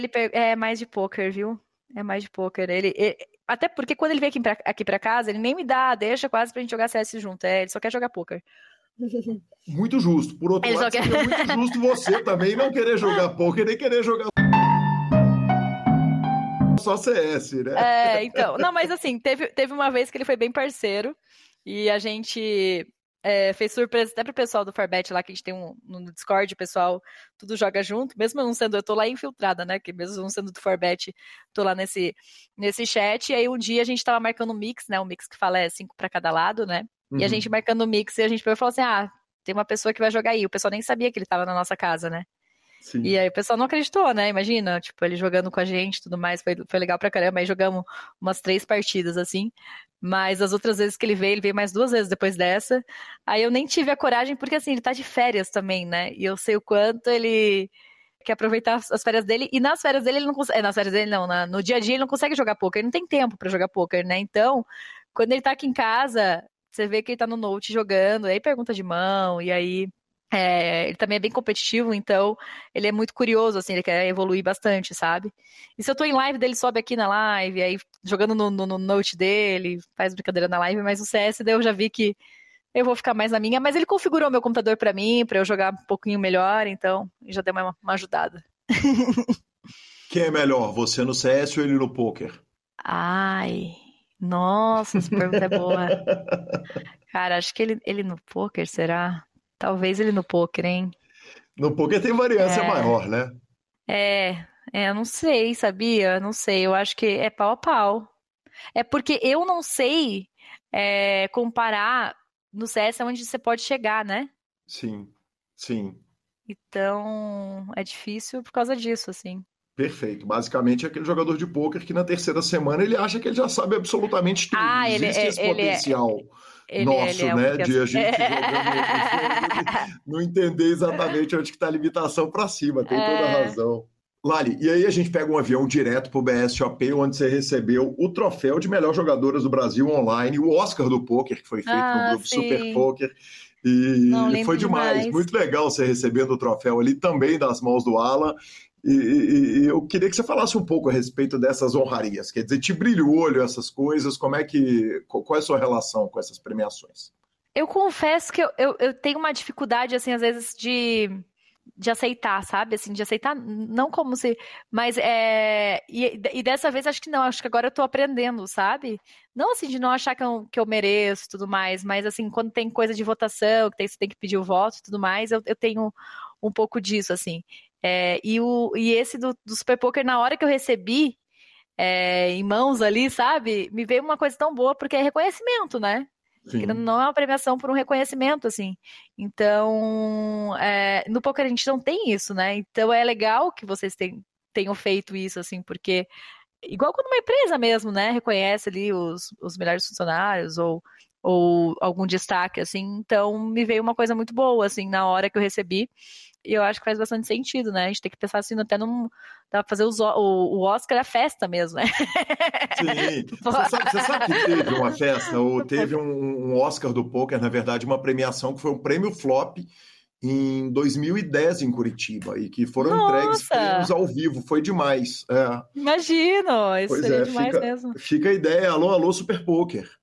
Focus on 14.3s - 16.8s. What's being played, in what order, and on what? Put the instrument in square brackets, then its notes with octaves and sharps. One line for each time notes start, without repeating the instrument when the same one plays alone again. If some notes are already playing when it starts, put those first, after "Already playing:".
[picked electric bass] D3 G3 C4 [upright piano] A6
[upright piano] A5
A#5
[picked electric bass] C3 G3 C4 [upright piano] D#5
[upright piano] F#5
[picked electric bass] D#3 A3 C4 [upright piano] F#5
[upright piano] G5
[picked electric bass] D3 G3 C4